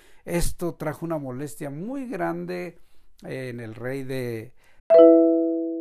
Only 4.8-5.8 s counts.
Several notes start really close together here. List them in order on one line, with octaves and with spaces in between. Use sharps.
E5 B4 E4